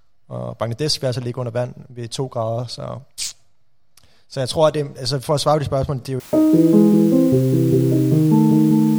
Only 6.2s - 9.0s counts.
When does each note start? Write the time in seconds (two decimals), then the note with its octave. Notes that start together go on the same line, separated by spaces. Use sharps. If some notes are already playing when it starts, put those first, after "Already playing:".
6.33 D#4
6.53 E3
6.73 G#3
6.92 E3
7.12 C4
7.32 C3
7.52 E3
7.72 C3
7.91 D#4
8.11 D#3
8.31 A3
8.51 D#3
8.70 A3